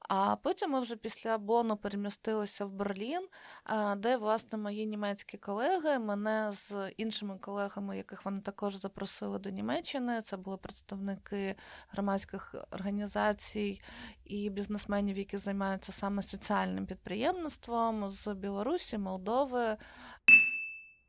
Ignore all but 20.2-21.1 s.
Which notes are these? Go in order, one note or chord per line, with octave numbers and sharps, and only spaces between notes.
E7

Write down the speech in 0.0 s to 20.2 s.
А потім ми вже після Бону перемістилися в Берлін, де, власне, мої німецькі колеги мене з іншими колегами, яких вони також запросили до Німеччини. Це були представники громадських організацій і бізнесменів, які займаються саме соціальним підприємництвом з Білорусі, Молдови, е,